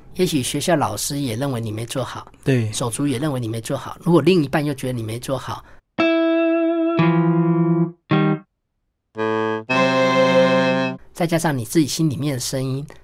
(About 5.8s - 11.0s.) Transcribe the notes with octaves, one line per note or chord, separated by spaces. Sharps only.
E4
E3 F3
D#3 G3
A2
C3 F#3 C5